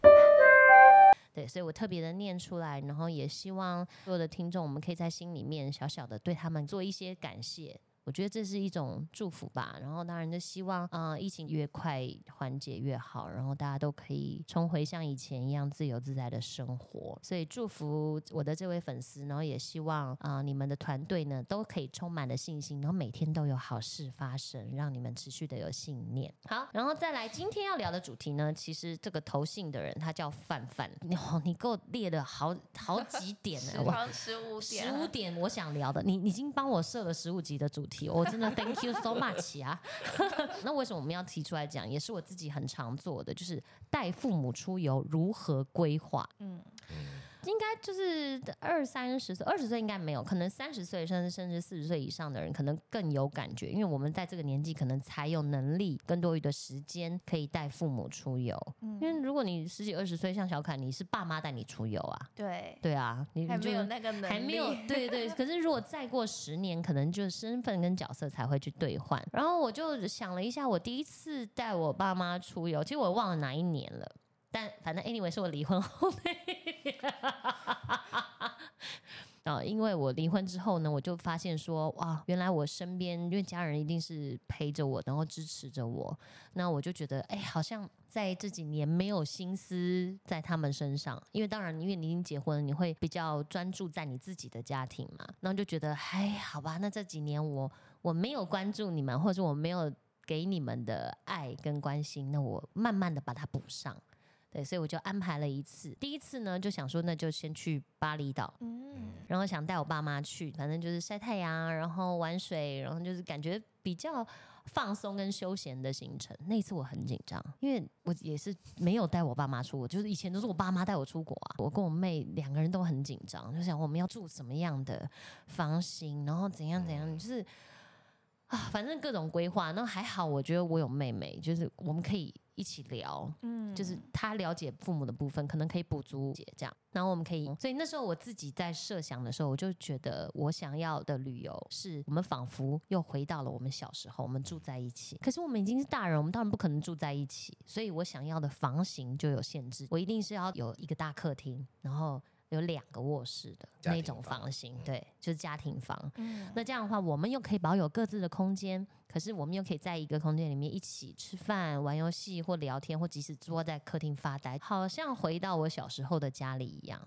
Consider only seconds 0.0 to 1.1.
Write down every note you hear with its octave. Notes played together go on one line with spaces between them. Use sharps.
D5 D#5
C5
G5